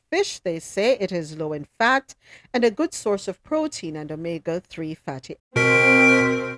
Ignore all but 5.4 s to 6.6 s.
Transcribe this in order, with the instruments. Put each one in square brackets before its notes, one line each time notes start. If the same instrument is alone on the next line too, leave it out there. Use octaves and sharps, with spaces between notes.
[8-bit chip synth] B2 A#4 B6 [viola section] C4 [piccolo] D7